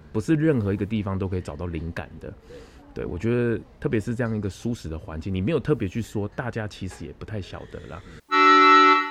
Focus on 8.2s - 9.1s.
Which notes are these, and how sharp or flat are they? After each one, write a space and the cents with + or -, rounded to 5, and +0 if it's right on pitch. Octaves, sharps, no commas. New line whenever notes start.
D4 +0 F#4 +35 E6 +0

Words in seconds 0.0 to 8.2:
不是任何一个地方都可以找到灵感的。对，我觉得特别是这样一个舒适的环境，你没有特别去说，大家其实也不太晓得啦。